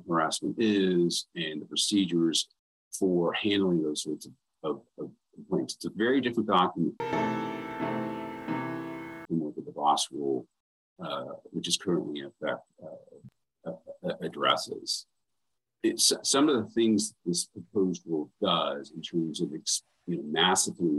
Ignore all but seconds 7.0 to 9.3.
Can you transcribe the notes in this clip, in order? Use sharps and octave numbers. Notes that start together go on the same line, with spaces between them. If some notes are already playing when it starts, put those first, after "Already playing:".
Already playing: C3 E3 C4 A4 A#4
C3 E3 A3 C4 A4
C3 E3 A3 C4
C3 E3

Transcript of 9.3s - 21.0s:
from what the DeVos rule, uh, which is currently in effect, uh, uh addresses. It's, some of the things this proposed rule does in terms of ex- you know, massively